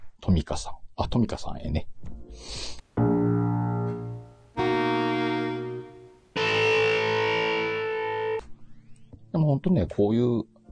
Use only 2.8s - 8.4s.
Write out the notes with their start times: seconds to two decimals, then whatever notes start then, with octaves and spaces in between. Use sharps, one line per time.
2.97 A#1
4.57 B2 A#3 D#4 F#4
6.37 A4 B4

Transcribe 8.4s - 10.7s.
でも本当ね、こういう、